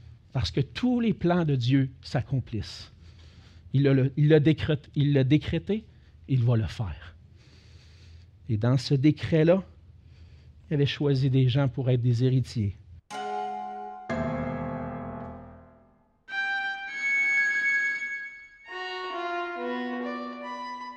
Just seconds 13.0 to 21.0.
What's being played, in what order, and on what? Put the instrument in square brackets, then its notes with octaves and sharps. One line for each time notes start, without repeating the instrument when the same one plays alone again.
[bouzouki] G#3 F4 F#5
[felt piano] E1 D#2 C5 E5 G#6 C7
[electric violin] G5
G#6 C#7
[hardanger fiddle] F#4 A#5
F4
B3 F#4
D5
B5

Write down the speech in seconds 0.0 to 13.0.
Parce que tous les plans de Dieu s'accomplissent. Il l'a décrété, décrété, il va le faire. Et dans ce décret-là, il avait choisi des gens pour être des héritiers,